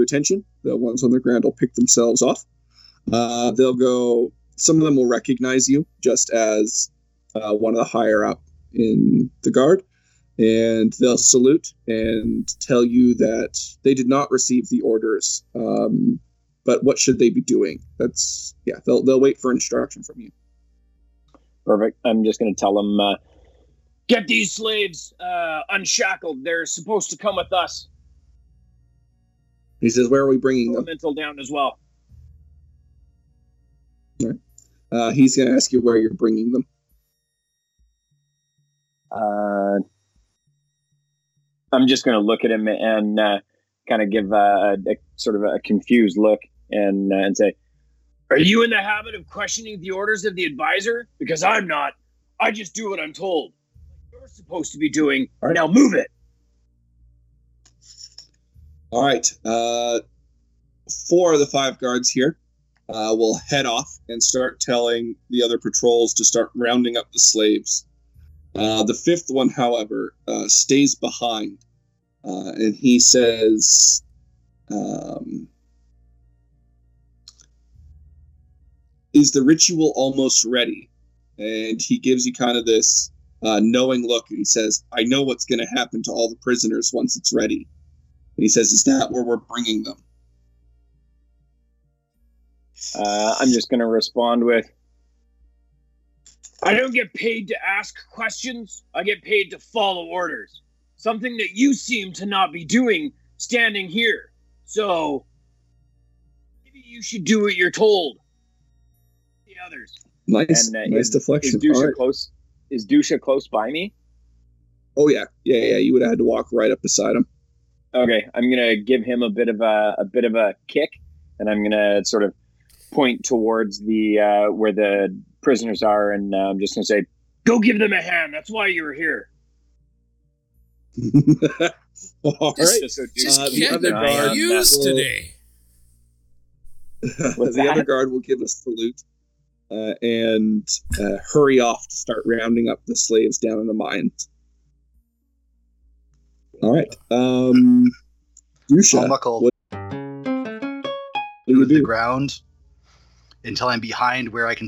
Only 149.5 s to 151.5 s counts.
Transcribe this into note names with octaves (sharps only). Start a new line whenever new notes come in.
G2
C#3
C4
A3
C#4
C#5
G#5